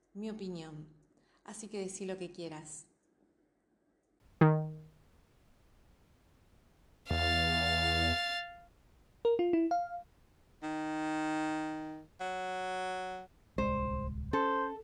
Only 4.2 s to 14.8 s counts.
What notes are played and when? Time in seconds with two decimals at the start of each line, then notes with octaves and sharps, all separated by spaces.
4.41 D#3
7.11 E2 F5 A6
9.25 A#4
9.39 F4
9.53 E4
9.71 F5
10.63 D#3
12.20 F#3
13.58 D1 C2 G#3 C5
14.33 C#4 A4 C5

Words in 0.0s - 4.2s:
mi opinión. Así que decí lo que quieras.